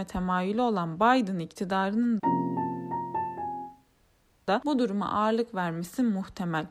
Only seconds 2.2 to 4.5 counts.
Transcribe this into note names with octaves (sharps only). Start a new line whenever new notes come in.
C3 F3 A#3 C#4 A#5
A5
A#5
A5
G#5